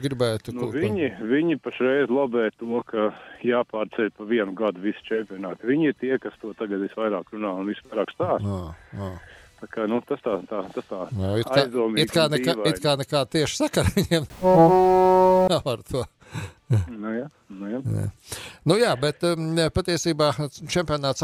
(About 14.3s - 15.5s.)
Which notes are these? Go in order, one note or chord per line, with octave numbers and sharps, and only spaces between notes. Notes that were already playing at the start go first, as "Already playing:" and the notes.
F#3
E3
F#3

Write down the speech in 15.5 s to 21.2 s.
nav ar to. Nu, jā, nu, jā. Nu jā, bet um, patiesībā čempionāts